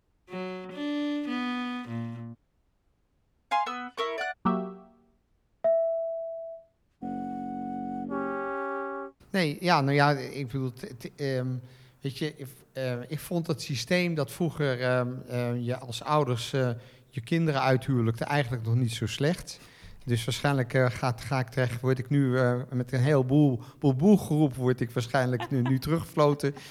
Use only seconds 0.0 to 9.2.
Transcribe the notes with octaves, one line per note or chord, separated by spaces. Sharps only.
F#3
D4
B3
A#2
F5 G#5 C6
B3 E6
E4 A#4 C#6
D5 F#5 F#6
F#3 A#3 F#4 G4 E5
E5
F#1 F#5
C#4 G4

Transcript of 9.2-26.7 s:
Nee, ja, nou ja, ik bedoel... T, um, Weet je, ik, uh, ik vond het systeem dat vroeger uh, uh, je als ouders je kinderen uithuwelijkte eigenlijk nog niet zo slecht. Dus waarschijnlijk gaat, ga ik terecht, word ik nu met een heleboel boel, boelgroep, word ik waarschijnlijk nu, nu teruggefloten.